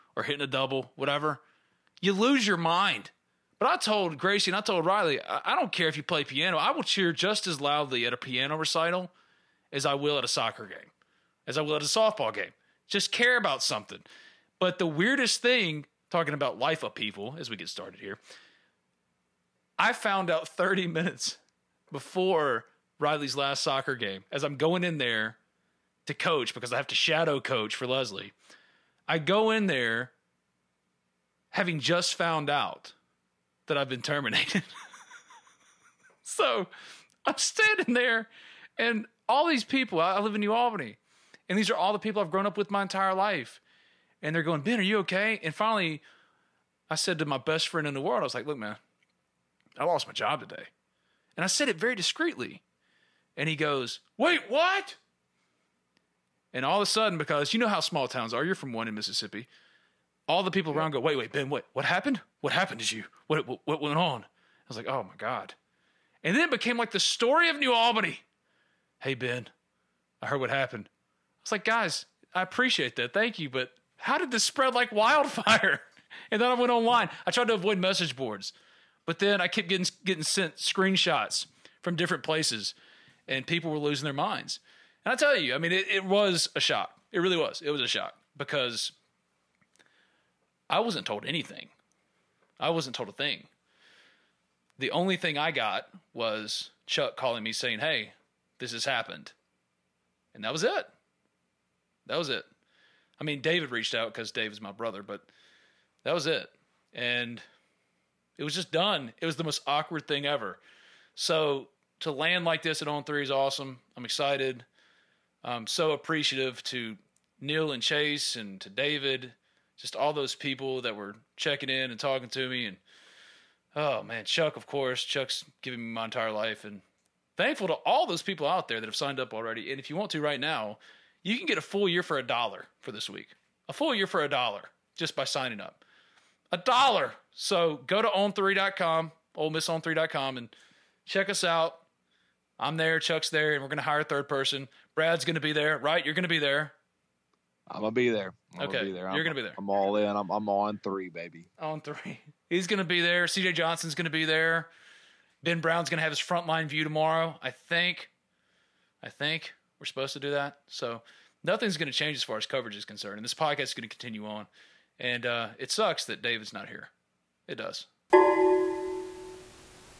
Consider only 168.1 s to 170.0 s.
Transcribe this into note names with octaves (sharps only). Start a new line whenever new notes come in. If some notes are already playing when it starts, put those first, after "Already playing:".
E4 F#4 D5 A5